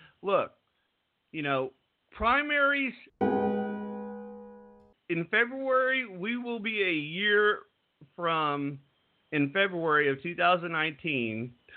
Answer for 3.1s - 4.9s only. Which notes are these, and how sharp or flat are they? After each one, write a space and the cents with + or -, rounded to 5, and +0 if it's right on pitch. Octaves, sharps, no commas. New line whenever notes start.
G#3 +0 B4 -20 G5 -45